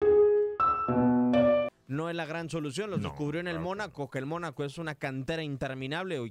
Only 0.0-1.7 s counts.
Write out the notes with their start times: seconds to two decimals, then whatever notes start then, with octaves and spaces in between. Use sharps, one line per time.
0.02 G#4
0.60 E6
0.88 B2
1.33 D5